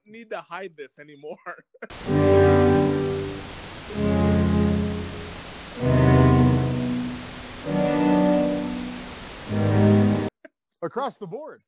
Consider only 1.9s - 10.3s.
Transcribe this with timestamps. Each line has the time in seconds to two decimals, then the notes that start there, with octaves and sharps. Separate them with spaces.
2.07 F#2 D3 G3 B3
3.93 F2 C#3 F3 G#3
5.79 E2 C3 D#3 F#3 B3
7.64 D#3 F#3 B3 D4
9.49 G#2 D#3 G3 B3